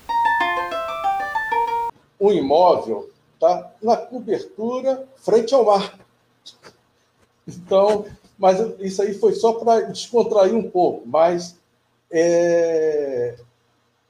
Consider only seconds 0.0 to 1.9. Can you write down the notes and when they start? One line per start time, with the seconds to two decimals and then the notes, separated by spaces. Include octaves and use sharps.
0.09 A#5
0.25 A5
0.40 F4
0.57 C5
0.71 E5
0.88 D6
1.04 G4
1.20 D5
1.35 A5
1.52 A#4
1.67 A#4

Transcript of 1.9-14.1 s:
um imóvel tá, na cobertura frente ao mar. Então, mas isso aí foi só para descontrair um pouco, mas é,